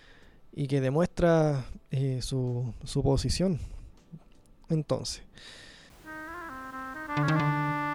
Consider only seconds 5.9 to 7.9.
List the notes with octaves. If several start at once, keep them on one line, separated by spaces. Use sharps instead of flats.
D#4
E4
F4
E4
C4
C4
D#4
D4
D3
C#4
D#3
D3 D4